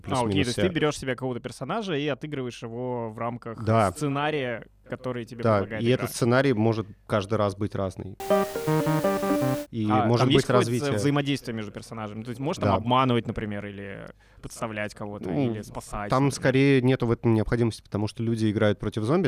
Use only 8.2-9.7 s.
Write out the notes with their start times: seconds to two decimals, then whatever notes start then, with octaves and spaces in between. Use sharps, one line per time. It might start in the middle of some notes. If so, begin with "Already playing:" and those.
Already playing: G4
8.30 G3 D#5
8.55 A#4
8.67 D#3
8.80 D4
8.86 D#3
9.04 G3 D5
9.22 G3
9.29 D4
9.41 C3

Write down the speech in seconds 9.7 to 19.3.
И А, может там быть развитие. взаимодействие между персонажами. То есть можешь там Да. обманывать, например, или подставлять кого-то, Ну, или спасать. Там например. скорее нету в этом необходимости, потому что люди играют против зомби.